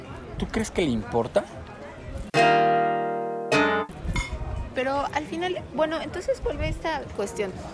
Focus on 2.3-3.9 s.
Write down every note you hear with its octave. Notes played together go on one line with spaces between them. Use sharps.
D#3 G3 A#3 F4
F#2 G#3 D4 A4 D#5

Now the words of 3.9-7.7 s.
pero al final, bueno, entonces vuelve esta cuestión.